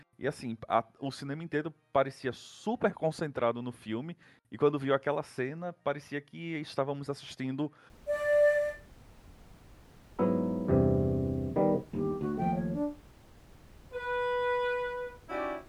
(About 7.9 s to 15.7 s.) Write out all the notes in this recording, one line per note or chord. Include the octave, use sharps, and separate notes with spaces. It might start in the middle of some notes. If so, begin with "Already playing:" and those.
D5
G#2 F#3 B3 E4 E5 A#5
E2 G2 C3
D#3 G3 B3
G1 D#2 G4
D2 F#4
D#2 F3 A3 G5
C#5
D4
B4
C#4 D#4 E4 F#4 G4 D5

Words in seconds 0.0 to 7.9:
E assim, a- o cinema inteiro parecia super concentrado no filme. E quando viu aquela cena, parecia que estávamos assistindo